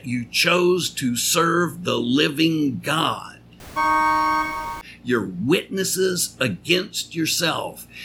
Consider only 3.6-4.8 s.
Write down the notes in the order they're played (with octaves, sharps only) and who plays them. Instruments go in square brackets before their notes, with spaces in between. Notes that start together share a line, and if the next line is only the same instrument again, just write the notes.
[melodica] D#4 C#6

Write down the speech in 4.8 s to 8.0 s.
You're witnesses against yourself.